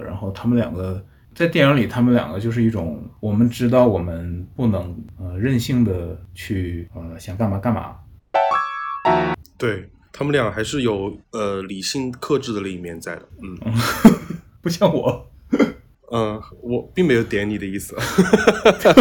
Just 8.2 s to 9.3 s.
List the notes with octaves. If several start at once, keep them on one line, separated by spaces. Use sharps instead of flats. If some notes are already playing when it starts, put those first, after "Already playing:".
C#5 E5 F#5 G5 A5
C#6 D6 E6 G#6
D#2 F3 F#4 E5 A5 A#5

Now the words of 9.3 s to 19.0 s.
对他们俩还是有呃理性克制的那一面在的。嗯不像我。嗯，我并没有点你的意思。